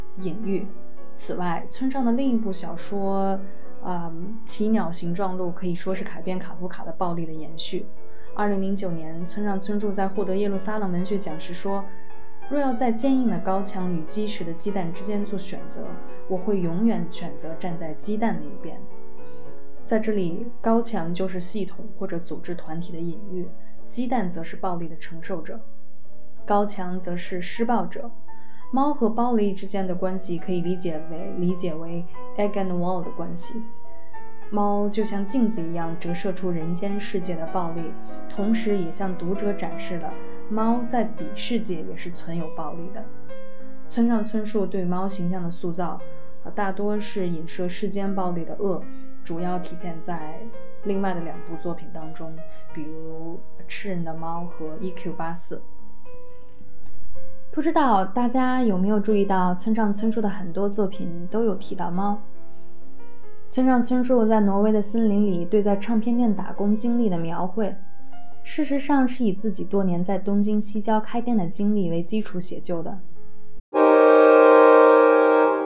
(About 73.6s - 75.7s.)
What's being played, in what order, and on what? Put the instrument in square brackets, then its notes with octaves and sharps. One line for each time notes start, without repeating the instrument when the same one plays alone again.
[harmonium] D#4 G4 A#4 C5 C#5 G#5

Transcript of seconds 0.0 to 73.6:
隐喻。此外，村上的另一部小说，啊，《奇鸟形状录》可以说是改编卡夫卡的暴力的延续。二零零九年，村上春树在获得耶路撒冷文学奖时说：“若要在坚硬的高墙与基石的鸡蛋之间做选择，我会永远选择站在鸡蛋那一边。”在这里，高墙就是系统或者组织团体的隐喻，鸡蛋则是暴力的承受者，高墙则是施暴者。猫和暴力之间的关系可以理解为理解为 egg and wall 的关系。猫就像镜子一样折射出人间世界的暴力，同时也向读者展示了猫在彼世界也是存有暴力的。村上春树对猫形象的塑造，啊，大多是影射世间暴力的恶，主要体现在另外的两部作品当中，比如《吃人的猫》和《E.Q. 八四》。不知道大家有没有注意到，村上春树的很多作品都有提到猫。村上春树在挪威的森林里对在唱片店打工经历的描绘，事实上是以自己多年在东京西郊开店的经历为基础写就的。